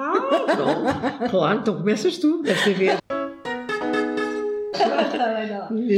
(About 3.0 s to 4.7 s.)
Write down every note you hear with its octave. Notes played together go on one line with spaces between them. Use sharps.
C#4 E4
B3 A#4
G#4
B3 D#4
G#4
G#4